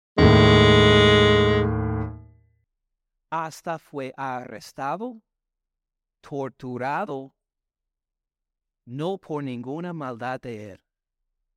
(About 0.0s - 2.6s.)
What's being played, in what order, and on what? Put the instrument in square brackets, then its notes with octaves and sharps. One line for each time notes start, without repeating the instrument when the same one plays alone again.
[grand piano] D#2 A2 [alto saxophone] G#3